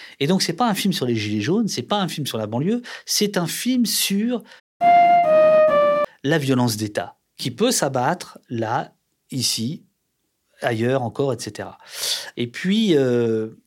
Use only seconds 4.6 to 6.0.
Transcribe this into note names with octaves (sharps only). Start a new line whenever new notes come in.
F5
D#5
D5